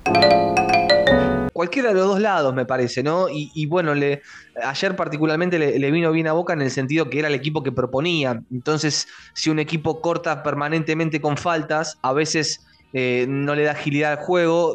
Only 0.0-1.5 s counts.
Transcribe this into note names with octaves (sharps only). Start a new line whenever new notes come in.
A2 F3 G#3 C#4 F#5
F5
D5
F5
F#5
F#5
F5
D5
D2 C#3 F#3 B3 C#5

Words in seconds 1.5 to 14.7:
cualquiera de los dos lados, me parece, ¿no? Y, bueno, ayer particularmente le, vino bien a Boca en el sentido que era el equipo que proponía. Entonces, si un equipo corta permanentemente con faltas, a veces eh, no le da agilidad al juego